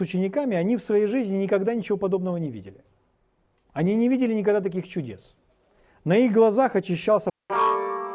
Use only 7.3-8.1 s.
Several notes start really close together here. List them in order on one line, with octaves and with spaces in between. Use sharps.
G3 A#3 A3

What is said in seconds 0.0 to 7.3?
учениками, они в своей жизни никогда ничего подобного не видели. Они не видели никогда таких чудес. На их глазах очищался